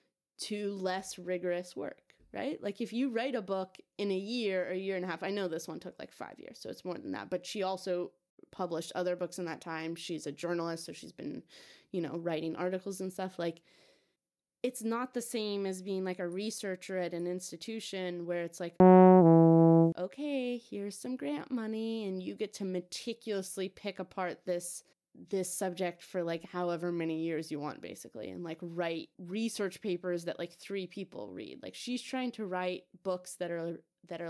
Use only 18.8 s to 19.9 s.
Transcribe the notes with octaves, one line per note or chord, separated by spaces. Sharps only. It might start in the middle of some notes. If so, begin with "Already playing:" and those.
Already playing: F#3
E3